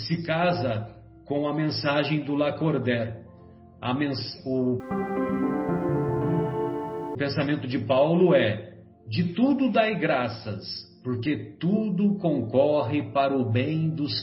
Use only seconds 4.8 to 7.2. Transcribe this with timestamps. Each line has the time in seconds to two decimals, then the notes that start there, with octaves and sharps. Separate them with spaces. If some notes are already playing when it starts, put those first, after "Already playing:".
Already playing: C4 G4
4.91 G3 G4
5.16 C4
5.29 G3
5.42 D3
5.68 F3 F4
5.89 D3
5.94 A3
6.09 C3
6.21 A3
6.28 E3